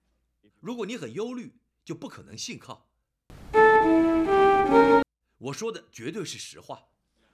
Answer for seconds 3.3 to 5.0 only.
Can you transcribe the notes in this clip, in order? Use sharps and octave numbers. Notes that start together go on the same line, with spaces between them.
A4
E4
G4
C#4 A#4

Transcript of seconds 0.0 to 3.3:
如果你很忧虑，就不可能信靠。